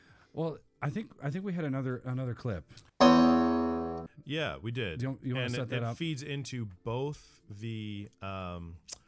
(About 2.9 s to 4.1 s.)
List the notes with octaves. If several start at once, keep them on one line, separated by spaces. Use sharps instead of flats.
E2 C#5 C6 D#6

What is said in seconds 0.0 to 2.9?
well i think i think we had another another clip